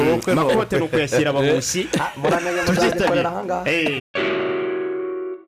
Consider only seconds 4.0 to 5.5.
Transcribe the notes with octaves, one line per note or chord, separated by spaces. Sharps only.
E4 F#4 G4 A#4 C#5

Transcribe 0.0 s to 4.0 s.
makote ni ukuyashyira abagushi muramenya muzazikorera ahangaha Eh.